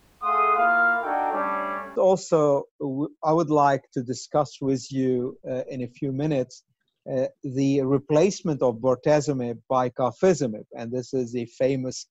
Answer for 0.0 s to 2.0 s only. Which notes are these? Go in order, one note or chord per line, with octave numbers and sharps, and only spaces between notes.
A3 G#4 F5 F#5 C6 D#6
A#3 E4 F4 F5
D4 D#4 F#4 A4 G5 G#5
G3 A3 C#4 D4 C#5 D5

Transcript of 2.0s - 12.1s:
also I would like to discuss with you uh, in a few minutes uh, the replacement of bortezomib by carfilzomib, and this is the famous